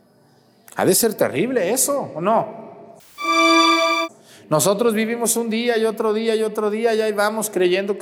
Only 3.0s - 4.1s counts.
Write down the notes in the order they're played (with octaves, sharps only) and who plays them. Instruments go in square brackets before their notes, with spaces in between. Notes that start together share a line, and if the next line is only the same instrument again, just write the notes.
[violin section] E4 D6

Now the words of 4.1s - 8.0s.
Nosotros vivimos un día y otro día y otro día y ahí vamos creyendo que